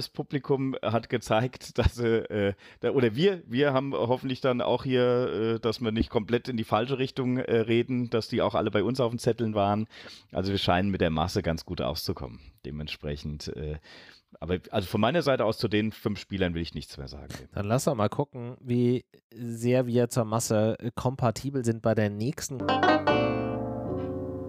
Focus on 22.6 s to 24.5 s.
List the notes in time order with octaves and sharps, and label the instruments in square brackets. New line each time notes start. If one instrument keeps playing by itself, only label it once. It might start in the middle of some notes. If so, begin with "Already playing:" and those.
Already playing: [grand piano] G2 D3 G3 D4 A4
[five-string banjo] C4
F#4
C4 D#4
[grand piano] C2 A#2 A3 C4 D#4 [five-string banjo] D4 F#4
[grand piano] F#2 D3 F#3 C4 F#4